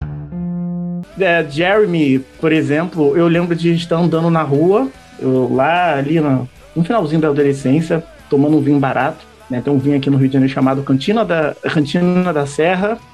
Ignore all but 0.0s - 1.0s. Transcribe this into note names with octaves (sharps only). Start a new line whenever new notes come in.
D2
F3